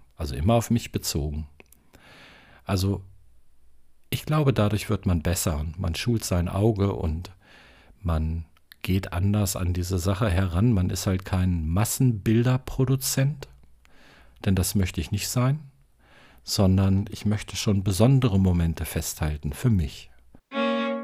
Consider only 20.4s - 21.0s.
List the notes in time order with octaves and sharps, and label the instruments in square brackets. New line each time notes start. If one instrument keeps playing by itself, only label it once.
[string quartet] A#3 C#4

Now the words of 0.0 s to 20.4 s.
Also immer auf mich bezogen. Also ich glaube, dadurch wird man besser und man schult sein Auge und man geht anders an diese Sache heran. Man ist halt kein Massenbilderproduzent, denn das möchte ich nicht sein sondern ich möchte schon besondere Momente festhalten für mich.